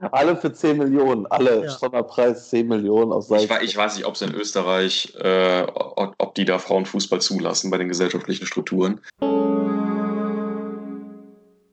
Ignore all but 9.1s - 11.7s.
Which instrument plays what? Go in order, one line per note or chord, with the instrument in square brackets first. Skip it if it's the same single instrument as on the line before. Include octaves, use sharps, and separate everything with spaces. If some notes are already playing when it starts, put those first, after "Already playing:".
[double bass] F#3 G#3 [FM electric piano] C#4 A4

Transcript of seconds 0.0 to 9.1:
Alle für 10 Millionen. Alle ja. Sonderpreis 10 Millionen aus Salzburg. Ich, ich weiß nicht, ob es in Österreich, äh, ob, ob, die da Frauenfußball zulassen bei den gesellschaftlichen Strukturen.